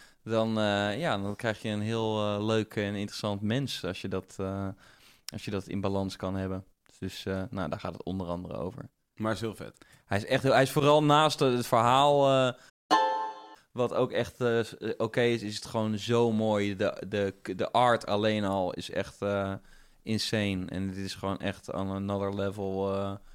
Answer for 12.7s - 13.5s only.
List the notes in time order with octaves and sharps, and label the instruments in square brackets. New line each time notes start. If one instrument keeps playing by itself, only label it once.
[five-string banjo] G#4 A4 C5 A5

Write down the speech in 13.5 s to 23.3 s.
wat ook echt oké is, is het gewoon zo mooi. De, de, de art alleen al is echt, insane. En dit is gewoon echt on another level